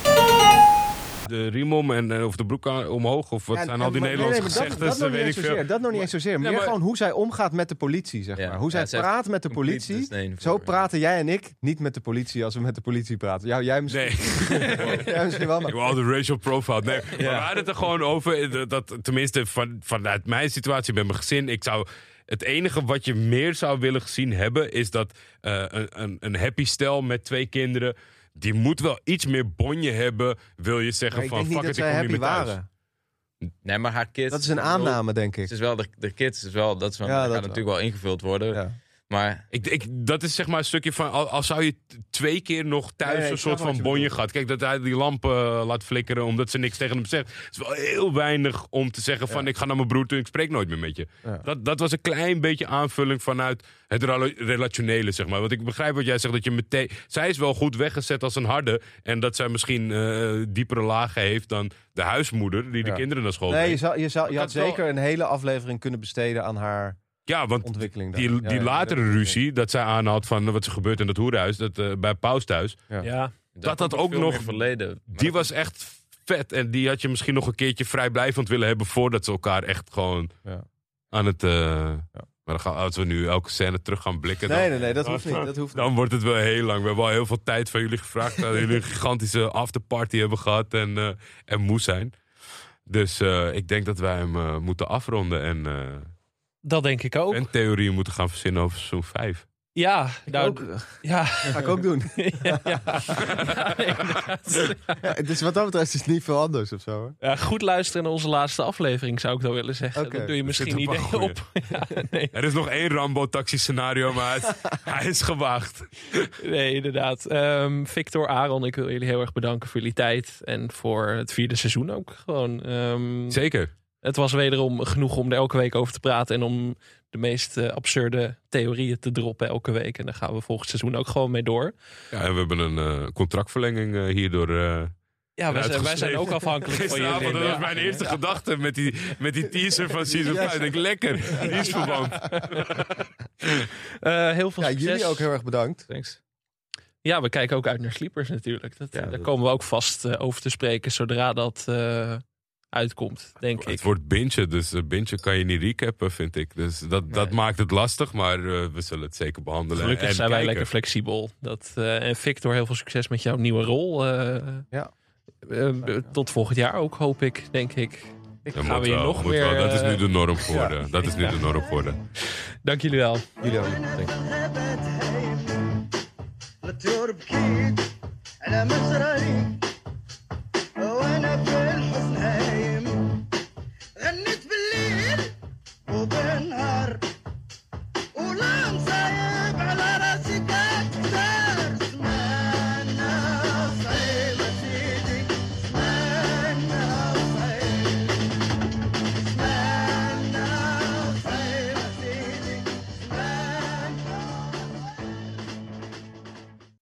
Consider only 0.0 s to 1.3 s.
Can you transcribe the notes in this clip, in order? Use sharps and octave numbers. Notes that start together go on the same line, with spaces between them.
D5
A#4
A#4
G#4
G#5